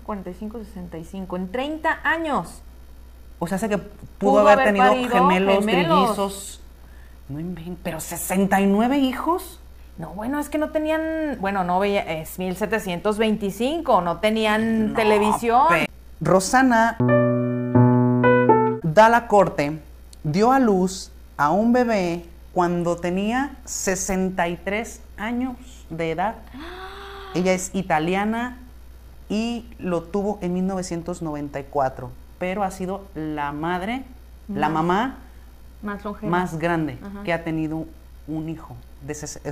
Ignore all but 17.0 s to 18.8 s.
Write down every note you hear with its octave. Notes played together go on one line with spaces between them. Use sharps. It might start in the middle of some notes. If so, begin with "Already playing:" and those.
Already playing: B2
D5
B2
B4
A4